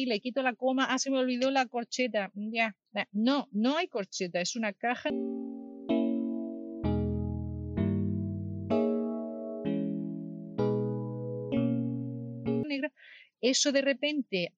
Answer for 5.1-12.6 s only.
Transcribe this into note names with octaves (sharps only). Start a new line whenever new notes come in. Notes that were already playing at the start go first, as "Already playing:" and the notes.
Already playing: A#3 C#4 G4
A#3 C#4 E4
E2 B2 G#3 D#4 G#4
G2 D#3 G3 A#3 E4
A#3 D#4 G#4 C#5 E5
E3 G#3 C#4 E4
B2 G#3 D#4 G#4 B4
B2 A#3 C#4
B2 A#3 C#4 G#4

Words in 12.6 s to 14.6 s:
negra. Eso de repente